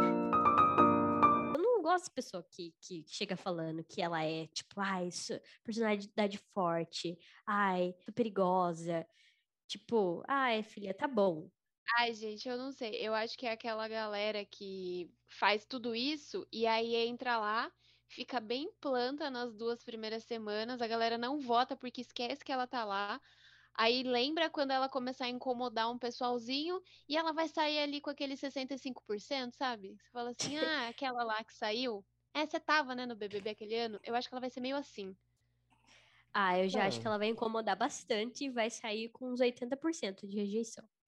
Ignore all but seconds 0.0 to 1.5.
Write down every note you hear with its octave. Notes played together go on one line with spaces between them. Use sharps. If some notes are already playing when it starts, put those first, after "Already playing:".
Already playing: F3 A#3 D4 E6
D#6
D6
D#6
F3 A#3 D4 D#6
D6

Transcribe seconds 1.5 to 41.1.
Eu não gosto de pessoa que, que chega falando que ela é, tipo, ai, sou- personalidade forte. Ai, tô perigosa. Tipo, ai, filha, tá bom. Ai, gente, eu não sei. Eu acho que é aquela galera que faz tudo isso e aí entra lá, fica bem planta nas duas primeiras semanas, a galera não vota porque esquece que ela tá lá. Aí lembra quando ela começar a incomodar um pessoalzinho e ela vai sair ali com aquele 65%, sabe? Você fala assim: "Ah, aquela lá que saiu, é, você tava, né, no BBB aquele ano?" Eu acho que ela vai ser meio assim. Ah, eu já acho Ah. que ela vai incomodar bastante e vai sair com uns 80% de rejeição.